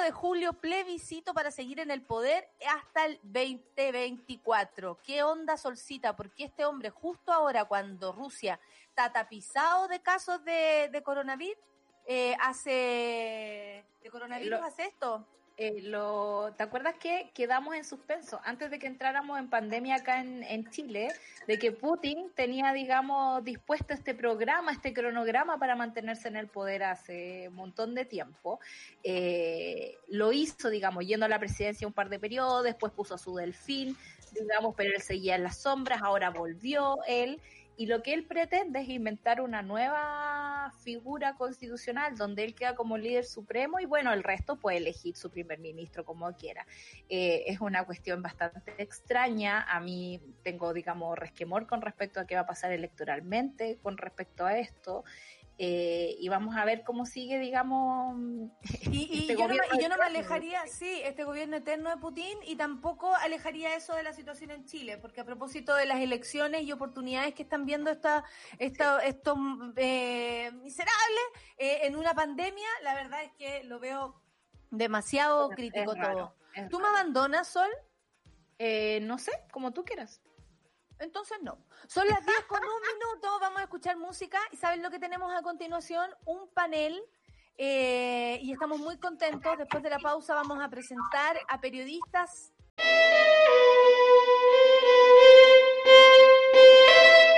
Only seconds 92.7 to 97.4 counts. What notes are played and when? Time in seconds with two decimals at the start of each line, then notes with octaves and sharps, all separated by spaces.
92.80 E5
93.14 D#5
93.48 B4
93.82 B4
94.50 C5
94.84 B4
95.18 C5
95.86 C5
96.54 C5
96.87 E5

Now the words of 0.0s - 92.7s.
de julio plebiscito para seguir en el poder hasta el 2024. ¿Qué onda, Solcita? Porque este hombre, justo ahora, cuando Rusia está tapizado de casos de, de coronavirus, eh, hace. de coronavirus Lo- hace esto. Eh, lo, ¿Te acuerdas que quedamos en suspenso antes de que entráramos en pandemia acá en, en Chile? De que Putin tenía, digamos, dispuesto este programa, este cronograma para mantenerse en el poder hace un montón de tiempo. Eh, lo hizo, digamos, yendo a la presidencia un par de periodos, después puso a su delfín, digamos, pero él seguía en las sombras, ahora volvió él. Y lo que él pretende es inventar una nueva figura constitucional donde él queda como líder supremo y bueno, el resto puede elegir su primer ministro como quiera. Eh, es una cuestión bastante extraña. A mí tengo, digamos, resquemor con respecto a qué va a pasar electoralmente con respecto a esto. Eh, y vamos a ver cómo sigue, digamos, Y, y este yo, no y yo no me alejaría, sí, este gobierno eterno de Putin y tampoco alejaría eso de la situación en Chile, porque a propósito de las elecciones y oportunidades que están viendo esta, esta, estos eh, miserables eh, en una pandemia, la verdad es que lo veo demasiado Es crítico raro, todo. ¿Tú me abandonas, Sol? Eh, no sé, como tú quieras. Entonces no. Son las 10 con un minuto, vamos a escuchar música y ¿saben lo que tenemos a continuación? Un panel eh, y estamos muy contentos. Después de la pausa vamos a presentar a periodistas,